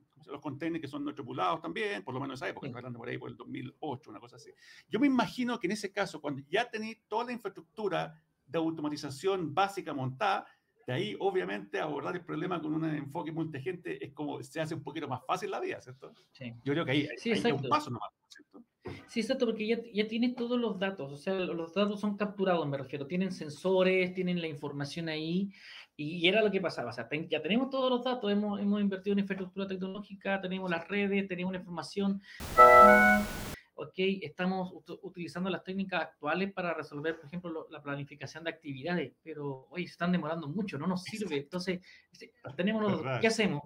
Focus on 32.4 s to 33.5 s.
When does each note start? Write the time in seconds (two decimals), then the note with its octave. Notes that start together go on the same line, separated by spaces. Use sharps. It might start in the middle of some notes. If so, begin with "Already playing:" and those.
32.57 B2 E5
32.79 G#3
32.87 F#5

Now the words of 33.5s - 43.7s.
ok, estamos utilizando las técnicas actuales para resolver, por ejemplo, la planificación de actividades, pero hoy se están demorando mucho, no nos sirve, entonces, este, tenemos, ¿qué hacemos?